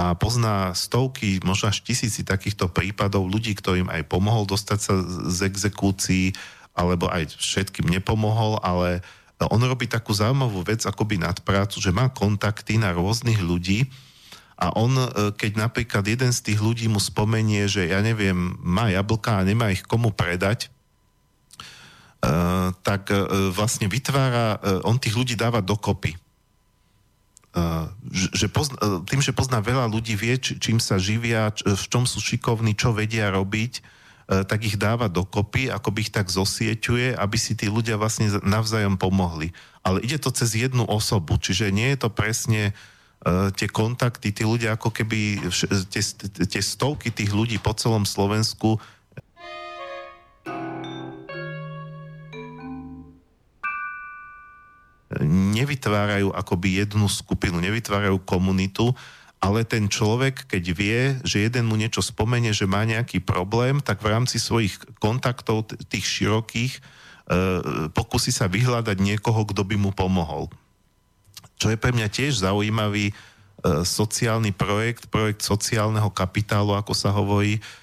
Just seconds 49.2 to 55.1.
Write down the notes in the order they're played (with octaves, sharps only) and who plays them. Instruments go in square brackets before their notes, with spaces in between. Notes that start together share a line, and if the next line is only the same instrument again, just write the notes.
[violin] F4 D#5
[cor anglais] C#5
[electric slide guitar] C3 E4 F#4 [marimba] F5 D#6 F#6
[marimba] G4
[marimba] D#3 F4 [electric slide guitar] C#5
[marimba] B3 A4
D#2 C4
[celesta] D6 F#6 G6 D7 E7